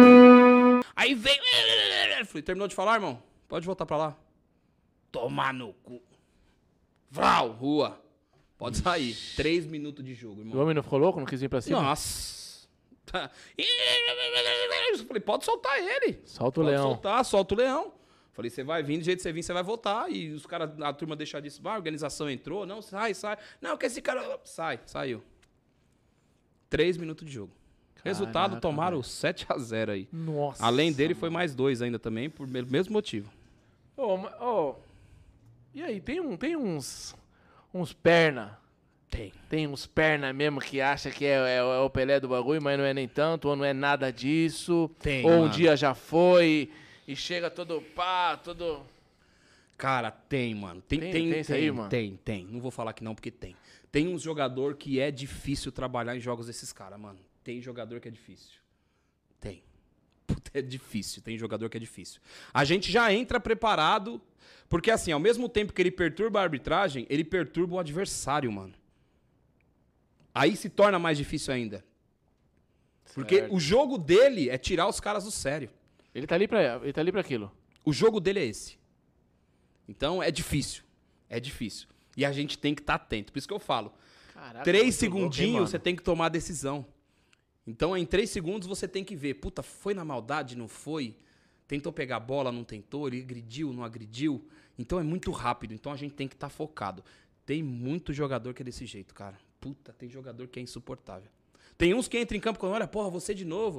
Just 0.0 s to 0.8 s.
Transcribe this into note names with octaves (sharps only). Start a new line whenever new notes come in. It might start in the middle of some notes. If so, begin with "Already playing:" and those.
Already playing: B3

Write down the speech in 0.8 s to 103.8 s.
Aí veio. Falei, terminou de falar, irmão? Pode voltar pra lá. Tomar no cu. Vral, rua. Pode sair. Três minutos de jogo, O irmão. homem não ficou louco? Não quis vir pra cima? Nossa. Tá. Eu Falei, pode soltar ele. Solta o Pode leão. soltar, solta o leão. Falei, você vai vir, do jeito que você vir, você vai voltar. E os caras, a turma deixar disso, ah, a organização entrou, não, sai, sai. Não, que esse cara. Sai, saiu. Três minutos de jogo. Resultado, Caraca, tomaram 7x0 aí. Nossa. Além dele, foi mais dois ainda também, por me- mesmo motivo. Ô, ma- ô, e aí, tem, um, tem uns. Uns perna. Tem. Tem uns perna mesmo que acha que é, é- é o Pelé do bagulho, mas não é nem tanto, ou não é nada disso. Tem, Ou um mano. dia já foi e chega todo pá, todo. Cara, tem, mano. Tem, Tem- tem, tem tem, aí, mano? tem, tem. Não vou falar que não, porque tem. Tem uns jogador que é difícil trabalhar em jogos desses caras, mano. Tem jogador que é difícil. Puta, é difícil. Tem jogador que é difícil. A gente já entra preparado, porque assim, ao mesmo tempo que ele perturba a arbitragem, ele perturba o adversário, mano. Aí se torna mais difícil ainda. Porque Certo. o jogo dele é tirar os caras do sério. Ele tá ali pra, ele tá ali pra aquilo. O jogo dele é esse. Então é difícil. É difícil. E a gente tem que estar atento. Por isso que eu falo. Caraca, três segundinhos você tem que tomar a decisão. Então, em três segundos, você tem que ver. Puta, foi na maldade, não foi? Tentou pegar a bola, não tentou? Ele agrediu, não agrediu? Então é muito rápido. Então a gente tem que estar focado. Tem muito jogador que é desse jeito, cara. Puta, tem jogador que é insuportável. Tem uns que entram em campo quando olha, porra, você de novo.